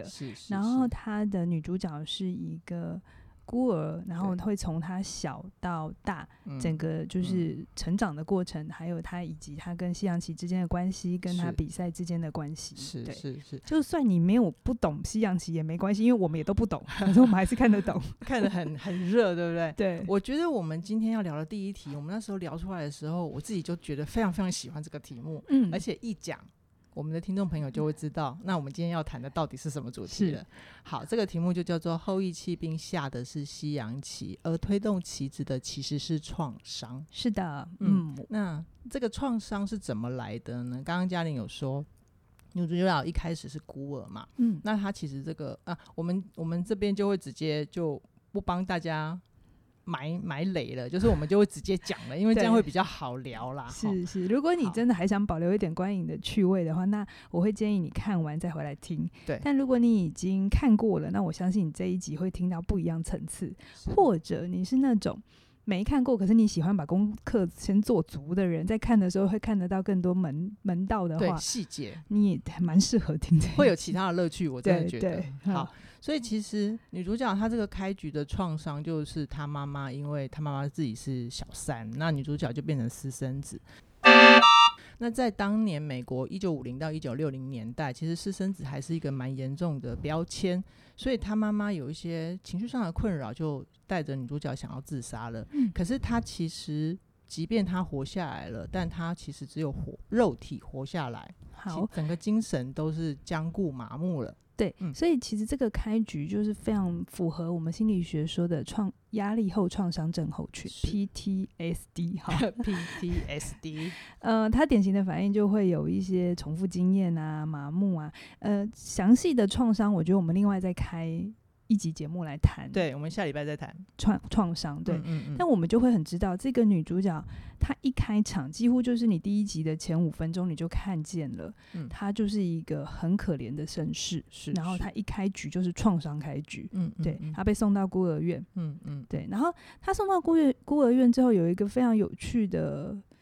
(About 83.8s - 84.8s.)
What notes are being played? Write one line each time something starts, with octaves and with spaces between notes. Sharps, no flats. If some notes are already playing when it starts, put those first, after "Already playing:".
A#3 B3 G4 C5 D5 A5
A#5 D6 E6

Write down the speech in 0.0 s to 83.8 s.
是，是，然后它的女主角是一个。孤儿，然后会从他小到大，整个就是成长的过程，嗯、还有他以及他跟西洋棋之间的关系，跟他比赛之间的关系。是是是，就算你没有不懂西洋棋也没关系，因为我们也都不懂， 但是我们还是看得懂， 看得很很热，对不对？对，我觉得我们今天要聊的第一题，我们那时候聊出来的时候，我自己就觉得非常非常喜欢这个题目，嗯，而且一讲。我们的听众朋友就会知道，那我们今天要谈的到底是什么主题了。好，这个题目就叫做“后羿弃兵”，下的是西洋棋，而推动棋子的其实是创伤。是的，嗯，那这个创伤是怎么来的呢？刚刚嘉玲有说，女主角一开始是孤儿嘛，嗯，那她其实这个啊，我们我们这边就会直接就不帮大家。埋埋雷了，就是我们就会直接讲了，因为这样会比较好聊啦。是是，如果你真的还想保留一点观影的趣味的话，那我会建议你看完再回来听。对，但如果你已经看过了，那我相信你这一集会听到不一样层次，或者你是那种。没看过，可是你喜欢把功课先做足的人，在看的时候会看得到更多门门道的话，细节你也蛮适合听的，会有其他的乐趣。我真的觉得好。所以其实女主角她这个开局的创伤，就是她妈妈，因为她妈妈自己是小三，那女主角就变成私生子。